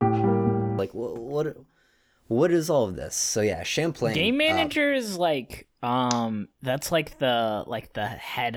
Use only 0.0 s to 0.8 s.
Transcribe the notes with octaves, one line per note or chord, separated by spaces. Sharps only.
A2 G4
G3 A#3
A2